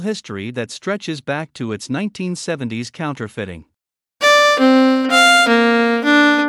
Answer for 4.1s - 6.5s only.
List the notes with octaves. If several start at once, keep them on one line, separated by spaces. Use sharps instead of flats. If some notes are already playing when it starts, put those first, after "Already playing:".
D5
C4
F5
A#3
D4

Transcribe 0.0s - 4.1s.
history that stretches back to its 1970s counterfeiting.